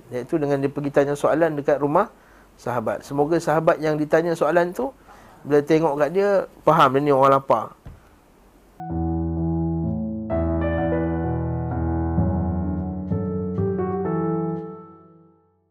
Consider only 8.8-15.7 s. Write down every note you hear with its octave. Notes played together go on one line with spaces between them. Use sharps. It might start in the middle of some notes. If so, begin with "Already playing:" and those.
Already playing: E3 F#5
E2
E3
A2
E2 E5
D5
E2
B4
B2
E2
F#2
D3
F#2 A4
F#2 G4
F#4
G4
E3 A4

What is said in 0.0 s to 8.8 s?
Iaitu dengan dia pergi tanya soalan dekat rumah sahabat. Semoga sahabat yang ditanya soalan tu Bila tengok kat dia Faham dia ni orang lapar.